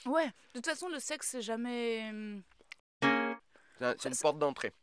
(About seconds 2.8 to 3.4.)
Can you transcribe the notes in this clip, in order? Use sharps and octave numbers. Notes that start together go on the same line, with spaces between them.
A#3 C#4 G#4